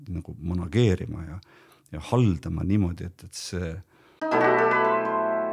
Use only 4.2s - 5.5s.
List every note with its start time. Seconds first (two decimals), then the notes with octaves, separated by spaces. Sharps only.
4.21 D#4
4.31 B2 F#3 A3 E4
4.41 F#4 G4
4.58 A4
4.71 B4
4.85 C5
5.05 C5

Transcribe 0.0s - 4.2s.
nagu manageerima ja, ja haldama niimoodi, et, et see